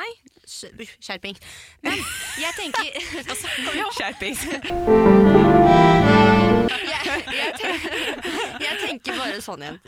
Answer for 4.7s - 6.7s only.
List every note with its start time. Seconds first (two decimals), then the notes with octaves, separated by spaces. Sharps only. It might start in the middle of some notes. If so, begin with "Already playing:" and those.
Already playing: F4
4.86 F3 A3 C4 G4
5.06 G3
5.25 D3 A3 D4 E4
5.34 G4
5.44 F4
5.54 F4
5.64 E3 A#3 E4 G4
6.01 A2 G3 D4 A4
6.40 F4
6.50 A#3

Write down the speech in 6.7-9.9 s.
jeg, jeg, tenker, jeg tenker bare sånn igjen.